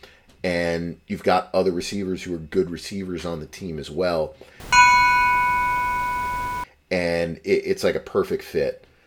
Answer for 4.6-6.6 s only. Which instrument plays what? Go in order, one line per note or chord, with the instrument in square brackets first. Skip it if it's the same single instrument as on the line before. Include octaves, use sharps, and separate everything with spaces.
[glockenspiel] B5 F#6 C#7 D#7